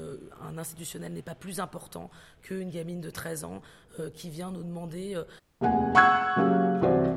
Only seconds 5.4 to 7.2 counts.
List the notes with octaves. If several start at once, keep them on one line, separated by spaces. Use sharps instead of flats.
F1 D#2 G#4 F#5 G#5
F#5 C#6 E6 F#6 G#6
C#3 F#3 A#3 C#4 G4
C2 E3 F#4 C5 D5